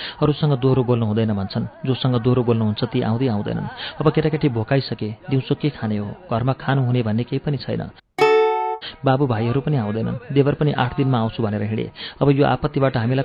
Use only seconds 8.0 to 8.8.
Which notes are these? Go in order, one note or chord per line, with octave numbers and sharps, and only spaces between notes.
F#4 A4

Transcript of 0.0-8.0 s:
अरूसँग दोहोरो बोल्नु हुँदैन भन्छन्। जोसँग दोहोरो बोल्नुहुन्छ ती आउँदै आउँदैनन्। अब केटाकेटी भोकाइसके दिउँसो के खाने हो? घरमा खानु हुने भन्ने केही पनि छैन।